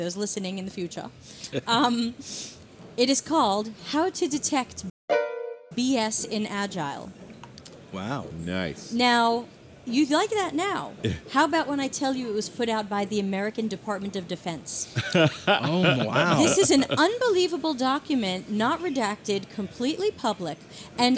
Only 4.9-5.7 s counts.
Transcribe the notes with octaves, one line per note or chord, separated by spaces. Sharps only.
A#4 B4 D5 F5